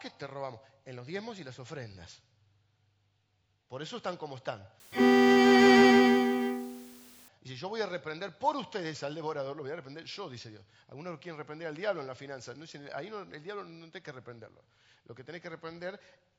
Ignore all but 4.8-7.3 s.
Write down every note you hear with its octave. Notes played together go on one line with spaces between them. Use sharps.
B3 G4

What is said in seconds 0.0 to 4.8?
¿Qué te robamos? En los diezmos y las ofrendas. Por eso están como están.